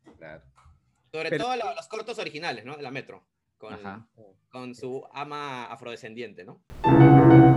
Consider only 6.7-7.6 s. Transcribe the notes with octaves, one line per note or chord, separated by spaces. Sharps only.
C#2 C3 E3 A5
F#5
C#2 C3 E3
F#5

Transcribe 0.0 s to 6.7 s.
Claro. Sobre todo los cortos originales, ¿no? De la Metro con, con su ama afrodescendiente, ¿no?